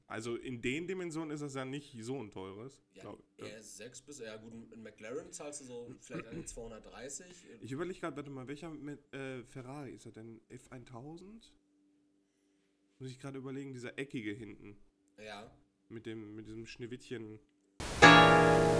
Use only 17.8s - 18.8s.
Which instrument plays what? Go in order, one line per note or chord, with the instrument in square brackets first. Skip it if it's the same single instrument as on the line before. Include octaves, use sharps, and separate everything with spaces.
[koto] A#2 E3 D4 G#4 A#4 C#5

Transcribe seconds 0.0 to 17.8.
Also in den Dimensionen ist das ja nicht so ein teures. Ja, glaub- er ist 6 bis, ja gut, in McLaren zahlst du so vielleicht an die 230. Ich überlege gerade, warte mal, welcher mit äh, Ferrari ist er denn? F1000? Muss ich gerade überlegen, dieser eckige hinten. Ja, Mit, dem, mit diesem Schneewittchen